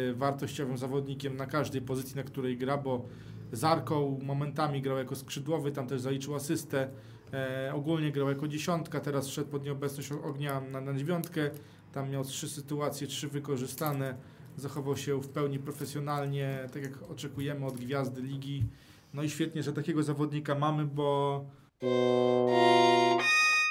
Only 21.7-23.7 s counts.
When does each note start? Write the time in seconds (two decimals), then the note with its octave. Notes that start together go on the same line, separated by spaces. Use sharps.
21.83 B2 C5
22.51 F4 A#5
23.21 D#6 A#6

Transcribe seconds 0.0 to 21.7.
wartościowym zawodnikiem na każdej pozycji, na której gra, bo z Arką momentami grał jako skrzydłowy, tam też zaliczył asystę. E, ogólnie grał jako dziesiątka, teraz wszedł pod nieobecność ognia na, na dziewiątkę. Tam miał trzy sytuacje, trzy wykorzystane. Zachował się w pełni profesjonalnie, tak jak oczekujemy od gwiazdy ligi. No i świetnie, że takiego zawodnika mamy, bo,